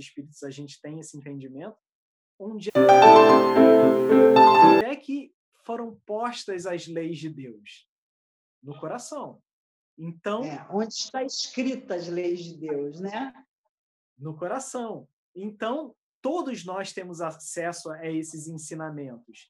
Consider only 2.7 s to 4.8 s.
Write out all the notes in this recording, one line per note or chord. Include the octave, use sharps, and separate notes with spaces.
C3 D5
G5
A3 E4 A5
C6
C3 C6
A3 C4 E4
C3
A3 C4
C3 A5
C6
A5
E3 G3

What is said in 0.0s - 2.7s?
espíritos a gente tem esse entendimento, onde